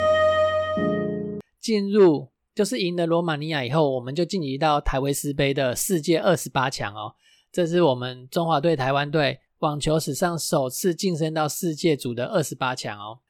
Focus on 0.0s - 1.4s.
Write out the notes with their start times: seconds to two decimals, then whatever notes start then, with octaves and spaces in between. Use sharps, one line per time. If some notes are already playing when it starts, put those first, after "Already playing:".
Already playing: F#2 G3 A#3 D#5
0.77 D3 F3 G#3